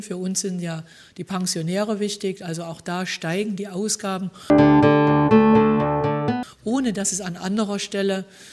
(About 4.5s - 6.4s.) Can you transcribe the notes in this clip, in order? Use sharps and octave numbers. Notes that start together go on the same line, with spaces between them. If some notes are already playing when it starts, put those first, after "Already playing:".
Already playing: D2 D4 G4
D3
D3
D2
D2 A3
D3
D2
D3
B3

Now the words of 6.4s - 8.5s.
ohne dass es an anderer Stelle